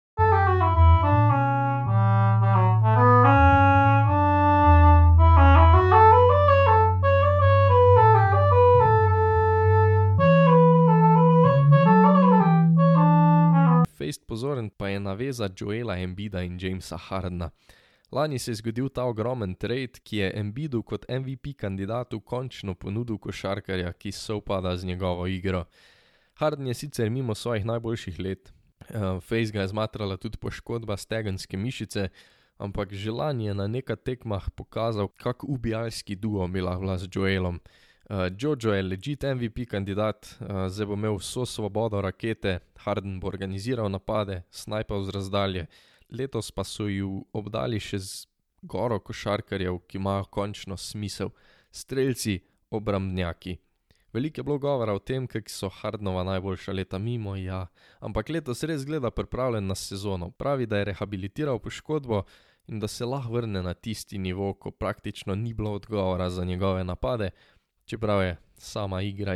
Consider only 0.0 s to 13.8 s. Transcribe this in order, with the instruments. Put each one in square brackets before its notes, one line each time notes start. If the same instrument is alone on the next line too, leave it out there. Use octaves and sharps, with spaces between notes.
[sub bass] F#2 [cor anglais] A4
[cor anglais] G4
F#4
E4
[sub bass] E2 [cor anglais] E4
[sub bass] F#2
[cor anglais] D4
[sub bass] A2
[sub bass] B2 [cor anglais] C#4
[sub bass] A2 [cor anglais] G3
[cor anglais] G3
F#3
A3
B3
C#4
[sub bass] E2
F#2
G2
G2
A2
[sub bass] F#2 [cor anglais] D4
[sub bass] E2
[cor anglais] E4
C#4
E4
[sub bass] F#2 [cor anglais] F#4
[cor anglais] A4
B4
D5
C#5
A4
C#5
D5
[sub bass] G2 [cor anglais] C#5
[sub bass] F#2 [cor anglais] B4
[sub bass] G2
[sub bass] A2 [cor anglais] A4
[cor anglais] G4
[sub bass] G2
[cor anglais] D5
[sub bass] F#2 [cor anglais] B4
[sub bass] B2
[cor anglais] A4
[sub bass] A2
G2
[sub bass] F#2 [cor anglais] A4
[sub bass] F#2
G2
[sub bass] E3 [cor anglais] C#5
[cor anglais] B4
B4
A4
A4
B4
B4
[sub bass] B2 [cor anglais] C#5
[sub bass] C#3
D3
[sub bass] E3 [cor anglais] C#5
[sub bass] F#3 [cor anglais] A4
[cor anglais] D5
C#5
B4
A4
[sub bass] E3 [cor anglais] G4
[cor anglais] C#5
D4
C#4
B3